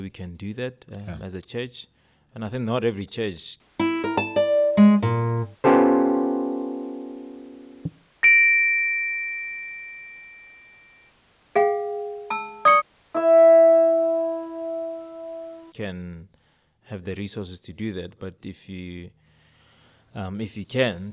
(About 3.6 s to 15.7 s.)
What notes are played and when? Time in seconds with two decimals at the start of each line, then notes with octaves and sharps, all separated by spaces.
3.79 E4
4.04 A#4
4.17 A5
4.36 D5
4.77 G#3
5.02 A#2
5.64 B3 C#4 F4 G4 A4 C5
8.23 A#6 D7
11.56 G#4 F5 G5
12.30 A5 E6
12.65 D5 C#6 D#6 C#7
13.14 E4 E5